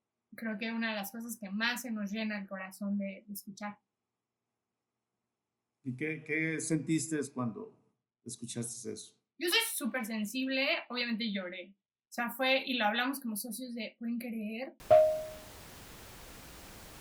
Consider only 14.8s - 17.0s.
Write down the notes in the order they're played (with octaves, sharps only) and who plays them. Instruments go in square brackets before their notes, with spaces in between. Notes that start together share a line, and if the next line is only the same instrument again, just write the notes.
[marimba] D#5 F5